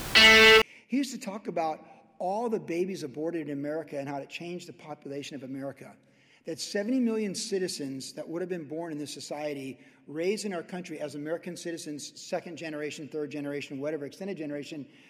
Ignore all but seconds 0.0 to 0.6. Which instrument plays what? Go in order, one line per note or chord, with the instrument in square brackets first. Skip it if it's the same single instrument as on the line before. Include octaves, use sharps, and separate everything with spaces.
[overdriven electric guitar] A3